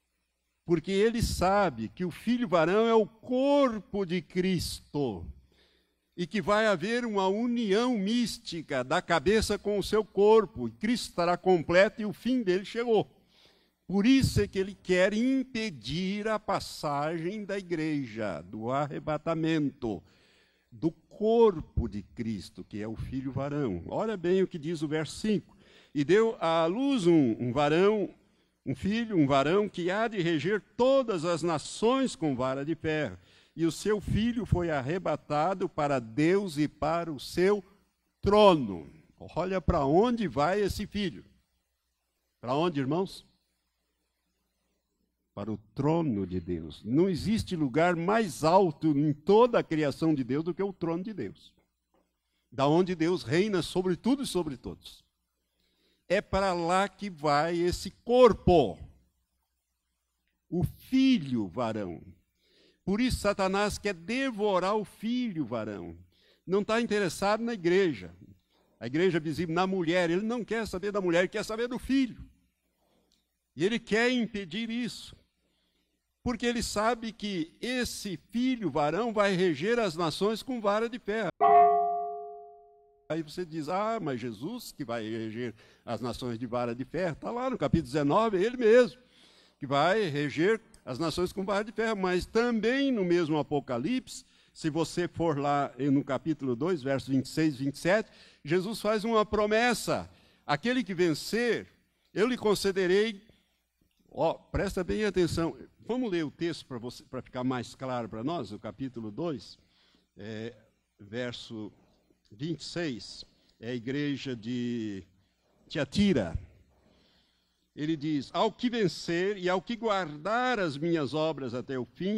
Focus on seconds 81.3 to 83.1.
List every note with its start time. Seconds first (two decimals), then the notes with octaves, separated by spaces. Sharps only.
81.41 G#4 F5 G5 C#6 D6